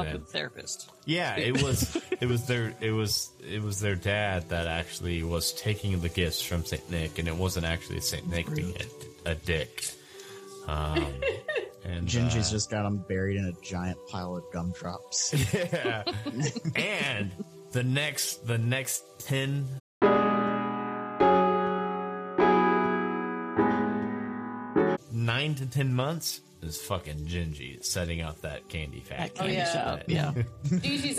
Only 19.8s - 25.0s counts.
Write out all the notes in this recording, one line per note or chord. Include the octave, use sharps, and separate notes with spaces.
B2 G#3 D4 G#4
F#3 C#4 G#4
F#3 B3 E4 G#4
A2 G#3 B3
E3 G#3 C#4 F#4 A4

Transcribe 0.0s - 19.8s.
up with therapist. Yeah, it was it was their it was it was their dad that actually was taking the gifts from Saint Nick, and it wasn't actually Saint Nick being a, a dick. Um, and Gingy's uh, just got him buried in a giant pile of gumdrops. yeah, and the next the next 10,